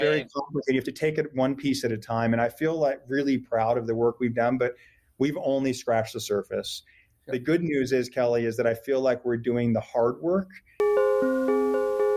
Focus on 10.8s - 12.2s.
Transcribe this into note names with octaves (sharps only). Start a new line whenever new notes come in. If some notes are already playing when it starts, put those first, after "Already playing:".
Already playing: G#4
C5
C4
G#4
C5
G#4